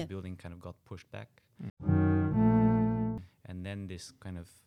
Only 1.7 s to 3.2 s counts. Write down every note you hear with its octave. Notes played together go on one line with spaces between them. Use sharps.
F#2 D#3
A#1 A3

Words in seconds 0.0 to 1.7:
the building kind of got pushed back,